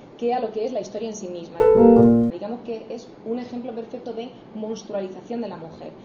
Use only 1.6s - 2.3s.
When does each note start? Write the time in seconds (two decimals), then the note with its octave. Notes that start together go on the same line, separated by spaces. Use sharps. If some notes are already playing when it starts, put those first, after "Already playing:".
Already playing: A4 B4
1.75 G3 A#3
1.96 A#2